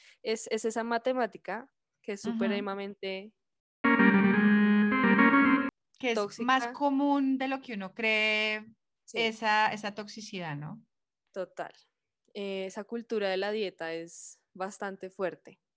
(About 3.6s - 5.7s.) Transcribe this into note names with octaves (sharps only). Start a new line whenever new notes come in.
A#3 C#4
G3 A#3
G3
G3
G#3
C4
G3 A#3
A#3 C#4
C#4
C4